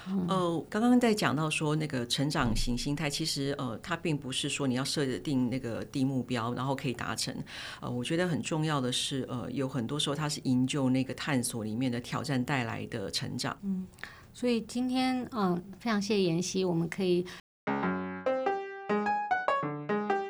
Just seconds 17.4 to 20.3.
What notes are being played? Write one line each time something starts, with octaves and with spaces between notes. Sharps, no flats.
C#2
F#2
C4
G4
G#3
G#5
F#5
C#5
D3
G#3
G4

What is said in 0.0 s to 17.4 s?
呃，刚刚在讲到说那个成长型心态，其实呃，它并不是说你要设定那个低目标然后可以达成。呃，我觉得很重要的是，呃，有很多时候它是营救那个探索里面的挑战带来的成长。嗯。所以今天，嗯，非常谢谢妍希，我们可以